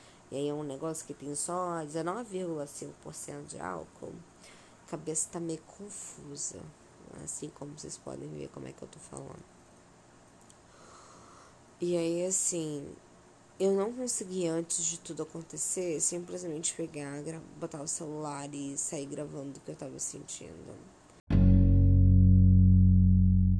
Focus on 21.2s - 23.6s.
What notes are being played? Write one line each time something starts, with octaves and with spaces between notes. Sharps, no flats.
F#1 F#2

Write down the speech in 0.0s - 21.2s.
E aí é um negócio que tem só 19,5% de álcool. A cabeça tá meio confusa. Assim como vocês podem ver como é que eu tô falando. E aí, assim, eu não consegui, antes de tudo acontecer, simplesmente pegar, botar o celular e sair gravando o que eu tava sentindo.